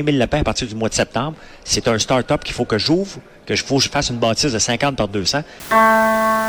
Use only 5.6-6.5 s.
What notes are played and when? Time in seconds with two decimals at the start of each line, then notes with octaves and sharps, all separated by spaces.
5.71 A3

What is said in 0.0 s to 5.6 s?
000 lapins à partir du mois de septembre. C'est un start-up qu'il faut que j'ouvre, que je faut que je fasse une bâtisse de 50 par 200.